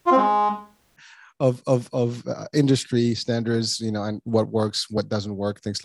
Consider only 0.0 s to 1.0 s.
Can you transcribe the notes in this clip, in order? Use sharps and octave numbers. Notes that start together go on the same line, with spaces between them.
F4
C4
G#3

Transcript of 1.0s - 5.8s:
of of of uh, industry standards, you know, and what works, what doesn't work, things